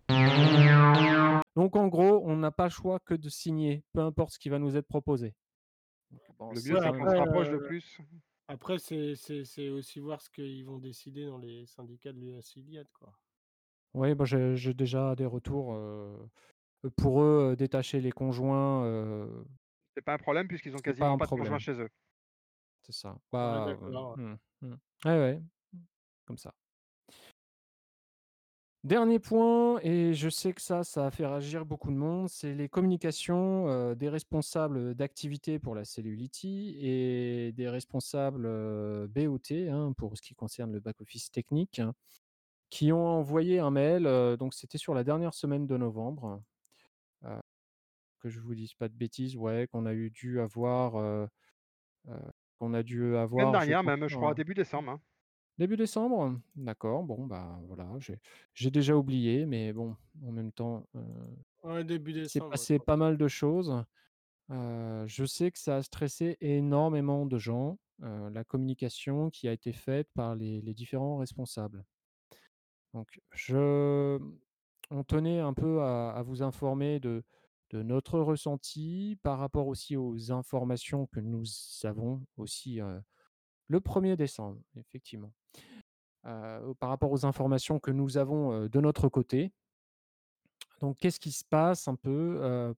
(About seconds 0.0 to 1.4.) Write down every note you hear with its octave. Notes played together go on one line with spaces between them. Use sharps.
C3
C#3
D3
D#3
D3
D#3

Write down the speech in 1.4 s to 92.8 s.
Donc en gros, on n'a pas le choix que de signer, peu importe ce qui va nous être proposé. Bon, Le mieux, c'est qu'on se après, rapproche le heu, plus après c'est c'est c'est aussi voir ce qu'ils vont décider dans les syndicats de l'US quoi. Oui, bah, j'ai j'ai déjà des retours, heu, pour eux, heu, détacher les conjoints, heu, c'est pas un problème puisqu'ils ont c'est pas quasiment un pas de conjoint problème. chez eux? C'est ça. Ouais, Bah, d'accord, mmh, mmh. Ouais, ouais, mmh, comme ça. Dernier point et je sais que ça, ça a fait réagir beaucoup de monde, c'est les communications, heu, des responsables, d'activités pour la Cellulity et des responsables, heu, BOT, hein, pour ce qui concerne le back office technique, qui ont envoyé un mail, donc c'était sur la dernière semaine de novembre, que je vous dise pas de bêtises, ouais, qu'on a eu dû avoir, qu'on a dû avoir, je dernière pense, même, je crois, début décembre, hein. Début décembre? D'accord, bon, bah, voilà, j'ai j'ai déjà oublié, mais bon, en même temps, Ouais, début décembre, je passé pas mal de choses. Je sais que ça a stressé énormément de gens, la communication qui a été faite par les les différents responsables. Donc je on tenait un peu à vous informer de notre ressenti par rapport aussi aux informations que nous avons aussi, le 1er décembre, effectivement. Par rapport aux informations que nous avons, de notre côté. Donc qu'est-ce qui se passe un peu?